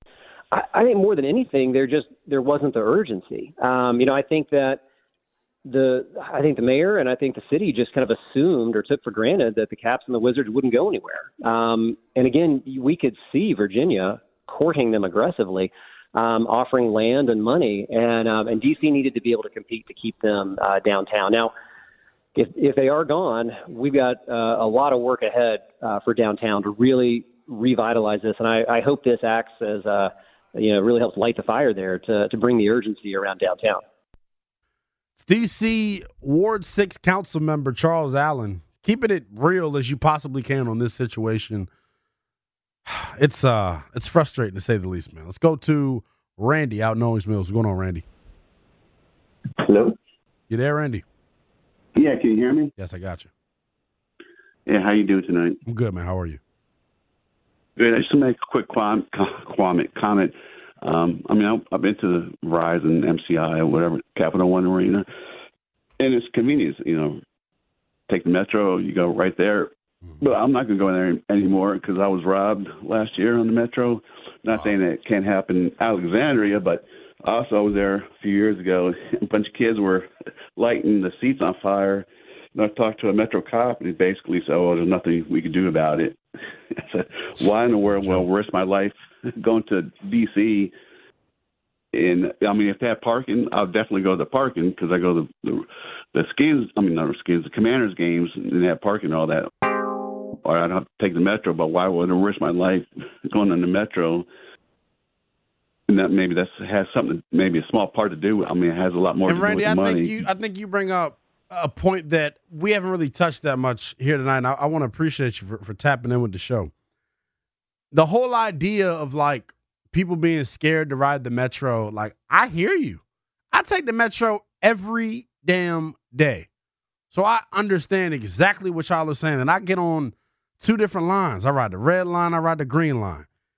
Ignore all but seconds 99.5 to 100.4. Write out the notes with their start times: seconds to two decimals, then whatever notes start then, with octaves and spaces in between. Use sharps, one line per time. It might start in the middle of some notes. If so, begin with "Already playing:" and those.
99.62 G#3 C4 G4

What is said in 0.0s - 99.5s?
I, I think more than anything, there just there wasn't the urgency. Um, you know, I think that the I think the mayor and I think the city just kind of assumed or took for granted that the Caps and the Wizards wouldn't go anywhere. Um, and again, we could see Virginia courting them aggressively, um, offering land and money, and um, and DC needed to be able to compete to keep them uh, downtown. Now, if if they are gone, we've got uh, a lot of work ahead uh, for downtown to really revitalize this, and I, I hope this acts as a you know, really helps light the fire there to, to bring the urgency around downtown. DC Ward 6 Council member Charles Allen, keeping it real as you possibly can on this situation. It's uh it's frustrating to say the least, man. Let's go to Randy out in Owings Mills. What's going on, Randy? Hello? You there, Randy? Yeah, can you hear me? Yes, I got you. Yeah, how you doing tonight? I'm good, man. How are you? Good. I just to make a quick comment. comment. Um, I mean, I've been to the Verizon, MCI, or whatever, Capital One Arena, and it's convenience. You know, take the metro, you go right there. But I'm not going to go in there anymore because I was robbed last year on the metro. Not saying that it can't happen in Alexandria, but also I was there a few years ago. A bunch of kids were lighting the seats on fire. And I talked to a metro cop, and he basically said, "Oh, there's nothing we can do about it." I said, "Why in the world will I risk my life going to D.C.?" And I mean, if they have parking, I'll definitely go to the parking because I go to the, the the skins. I mean, not the skins, the Commanders games, and they have parking and all that.